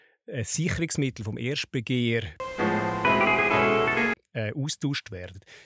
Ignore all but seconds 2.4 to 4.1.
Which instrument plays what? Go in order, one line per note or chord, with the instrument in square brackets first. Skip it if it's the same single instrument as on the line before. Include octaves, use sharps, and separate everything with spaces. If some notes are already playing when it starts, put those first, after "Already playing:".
Already playing: [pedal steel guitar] C5
[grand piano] A2 F3 G#3 B3
[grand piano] B2 G#3 C4 E4 [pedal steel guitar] B4
[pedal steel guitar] G4
G#4
G#4
[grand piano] B2 G#3 C#4 E4 [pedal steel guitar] A4
[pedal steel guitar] A4
[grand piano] A#3 [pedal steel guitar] G#4